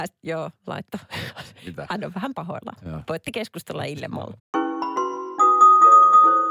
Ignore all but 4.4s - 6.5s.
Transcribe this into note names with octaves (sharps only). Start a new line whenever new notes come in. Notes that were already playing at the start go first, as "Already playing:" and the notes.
C#4 E4 G#4 B4 C#6
B5
F#4 B4 C6
D4 F#4 B4 D#6
D#6
F4 A#4 C#5 D#6
D#6
D6
D#6
E4 A4 C5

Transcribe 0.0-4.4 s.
Äs, joo, laitto. Mitä? Hän on vähän pahoilla. Joo. Voitte keskustella Illemalla.